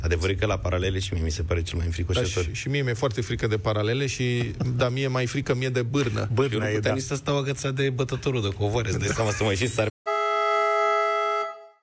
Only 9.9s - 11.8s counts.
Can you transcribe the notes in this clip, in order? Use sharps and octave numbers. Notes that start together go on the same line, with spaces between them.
G#4 E5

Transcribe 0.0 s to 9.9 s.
Adevărul e că la paralele și mie mi se pare cel mai Da, înfricoșător. și, și mie mi-e foarte frică de paralele și, da, mie mai frică mie de bârnă. Eu Bârna nu e, puteam da. nici să stau agățat de bătătorul de covoare, îți dai seama să mai și sar